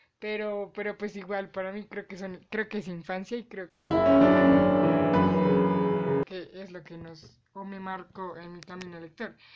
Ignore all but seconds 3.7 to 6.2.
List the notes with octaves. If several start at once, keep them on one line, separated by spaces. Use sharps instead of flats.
F#1 E4
C#4
F#2 D4
C#4
F#1
E3
F#2 B4
C#3
C#3
C#3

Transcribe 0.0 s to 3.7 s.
pero, pero pues igual para mí creo que son, creo que es infancia y creo